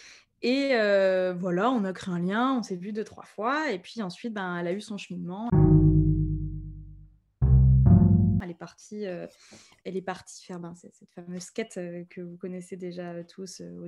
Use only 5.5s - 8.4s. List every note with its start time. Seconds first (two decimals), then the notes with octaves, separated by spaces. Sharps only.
5.52 G1 D#3 F#3
7.42 C2
7.86 A1 G2 F3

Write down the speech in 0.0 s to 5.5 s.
Et euh, voilà, on a créé un lien, on s'est vu deux, trois fois. Et puis ensuite, ben, elle a eu son cheminement.